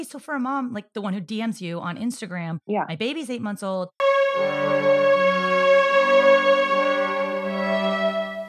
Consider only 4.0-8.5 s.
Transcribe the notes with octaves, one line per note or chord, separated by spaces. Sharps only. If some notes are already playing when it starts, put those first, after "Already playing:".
Already playing: C#5
D3 G3 D4 C#5
F#3 C#4
G3 B3 D4
G3 D4
G3 D4 E5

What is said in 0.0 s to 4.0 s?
so for a mom like the one who DMs you on Instagram, yeah. my baby's eight months old,